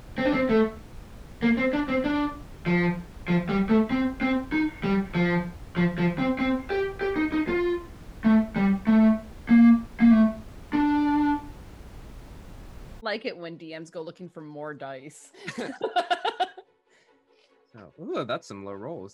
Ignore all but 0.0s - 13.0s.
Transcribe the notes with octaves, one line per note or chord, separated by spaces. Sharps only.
C4
D4
C4
A3
A#3
C4
D4
C4
D4
F3
F3
G3
A3
C4
C4
D#4
G3
F3
F3
F3
C4
C4
G4
G4
D#4
D#4
F4
A3
G3
A3
A#3
A#3
A3
D4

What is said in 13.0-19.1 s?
like it when DMs go looking for more dice. So, ooh, that's some low rolls.